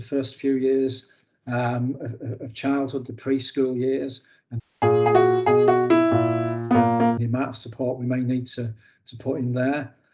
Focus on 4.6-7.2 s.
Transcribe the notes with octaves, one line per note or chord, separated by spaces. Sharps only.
A#2 G#4
G#4
F#4
B2 G#4
F#4
E4
A#2
B3
A#2 A#3
A#3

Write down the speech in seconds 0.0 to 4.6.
first few years um, of, of, childhood, the preschool years, and